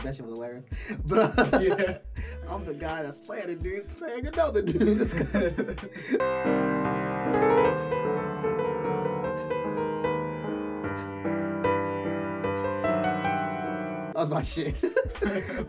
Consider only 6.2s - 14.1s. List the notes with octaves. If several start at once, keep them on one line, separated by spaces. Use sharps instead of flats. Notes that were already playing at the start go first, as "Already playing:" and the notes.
Already playing: C2 C5
C3 D#3 G3 A#3
C2
C3 D#3 G3 A#3
G#4
A4
A#4
B4
D#2 C5
B4
D3 F#3 A3
A4
D#2 A4
B4
A#4
D3 F#3 A3 A#4
B4
D#2 C5
B4
D#3 G#3
A#4
D#2 B4
D#3 G#3
G2
E3 G3
G2 B4
E3 G3
G2 B4
C5
D#3 F#3 E5
F#5
G2 G5
D#3 F#3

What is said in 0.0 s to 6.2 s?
that shit was hilarious but uh, Yeah. I'm the guy that's playing a dude, playing another dude. That